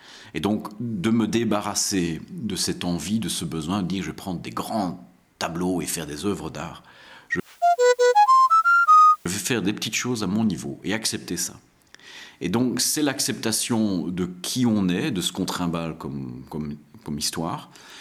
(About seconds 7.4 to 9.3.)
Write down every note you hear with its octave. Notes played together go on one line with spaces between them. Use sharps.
F5
B4
B4
G#5
C6
E6
F6
D#6